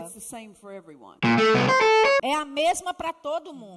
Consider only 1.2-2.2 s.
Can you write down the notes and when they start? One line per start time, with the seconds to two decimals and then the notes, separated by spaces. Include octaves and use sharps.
1.24 A#2
1.38 A3
1.54 C2 B3
1.69 C5
1.81 A4
2.05 C#5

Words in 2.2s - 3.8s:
É a mesma para todo mundo.